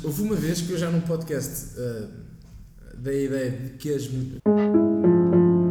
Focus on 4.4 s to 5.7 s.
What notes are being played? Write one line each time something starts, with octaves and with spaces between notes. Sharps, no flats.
G#3
E4
F3
F3